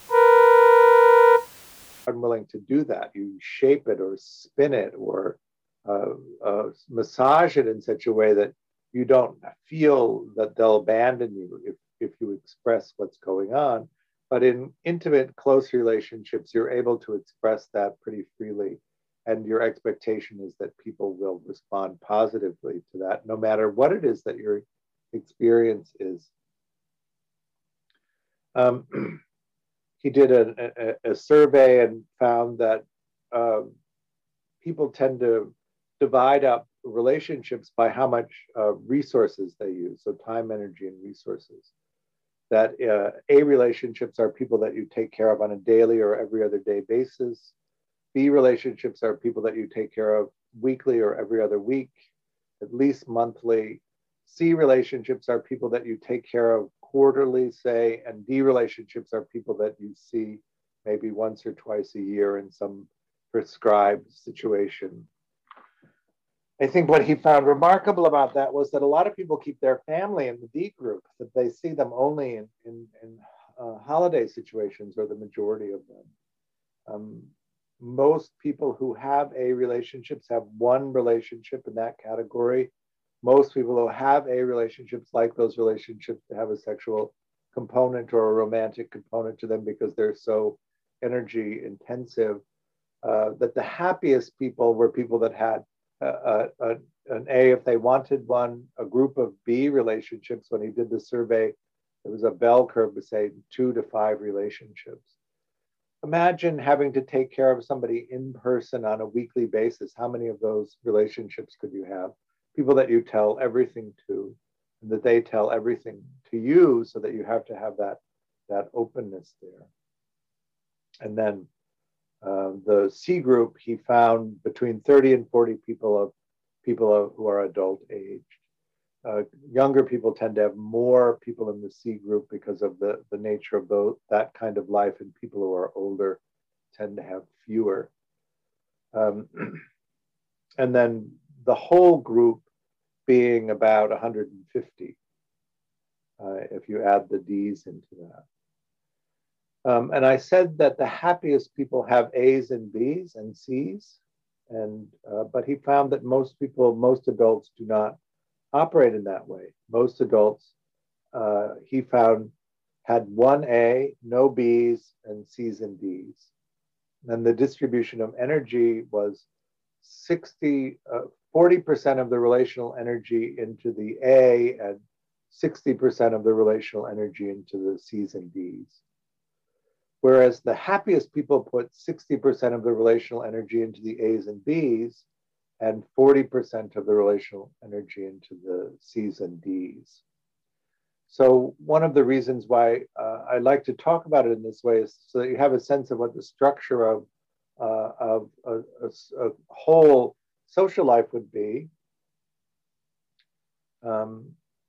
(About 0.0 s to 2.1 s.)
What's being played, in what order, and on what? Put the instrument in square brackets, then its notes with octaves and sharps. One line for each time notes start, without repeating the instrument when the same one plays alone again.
[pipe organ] A#4 B4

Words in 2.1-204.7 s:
unwilling to do that. You shape it or spin it or uh, uh, massage it in such a way that you don't feel that they'll abandon you if, if you express what's going on. But in intimate, close relationships, you're able to express that pretty freely. And your expectation is that people will respond positively to that, no matter what it is that your experience is. Um, he did a, a, a, survey and found that um, people tend to divide up relationships by how much uh, resources they use, so time, energy, and resources. That uh, A relationships are people that you take care of on a daily or every other day basis. B relationships are people that you take care of weekly or every other week, at least monthly. C relationships are people that you take care of quarterly, say, and D relationships are people that you see maybe once or twice a year in some prescribed situation. I think what he found remarkable about that was that a lot of people keep their family in the D group, that they see them only in, in, in uh, holiday situations, or the majority of them. Um, most people who have A relationships have one relationship in that category. Most people who have A relationships like those relationships to have a sexual component or a romantic component to them because they're so energy intensive. Uh, that the happiest people were people that had a, a, an A if they wanted one, a group of B relationships. When he did the survey, there was a bell curve to say two to five relationships. Imagine having to take care of somebody in person on a weekly basis. How many of those relationships could you have? People that you tell everything to, and that they tell everything to you, so that you have to have that that openness there. And then uh, the C group, he found between 30 and 40 people of people of, who are adult aged. Uh, younger people tend to have more people in the C group because of the, the nature of that kind of life, and people who are older tend to have fewer. Um, and then the whole group being about 150, uh, if you add the D's into that. Um, and I said that the happiest people have A's and B's and C's, and uh, but he found that most people, most adults, do not operate in that way. Most adults, uh, he found, had one A, no B's, and C's and D's. And the distribution of energy was 60, uh, 40% of the relational energy into the A and 60% of the relational energy into the C's and D's. Whereas the happiest people put 60% of the relational energy into the A's and B's and 40% of the relational energy into the C's and D's. So, one of the reasons why uh, I like to talk about it in this way is so that you have a sense of what the structure of, uh, of a, a, a, whole social life would be. Um,